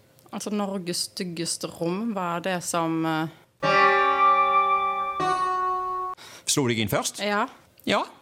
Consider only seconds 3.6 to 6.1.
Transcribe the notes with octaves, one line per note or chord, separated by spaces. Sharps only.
G3 C#4 D6
F#4